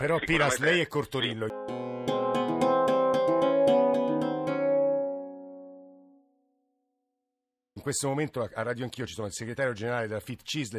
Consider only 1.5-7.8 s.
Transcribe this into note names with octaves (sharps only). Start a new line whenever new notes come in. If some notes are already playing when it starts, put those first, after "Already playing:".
Already playing: G#3 C4
B2
G#3 C4
B3
E3
C4
G3 C4
C4
E3
C#4
G3 B3
B3
D#3
C4
F#3 C#4